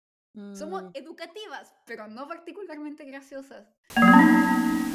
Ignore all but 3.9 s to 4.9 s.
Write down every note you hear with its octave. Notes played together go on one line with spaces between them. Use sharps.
A#3
F#3
B3
C#4
D#4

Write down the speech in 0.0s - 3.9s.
Somos Mm, educativas, pero no particularmente graciosas.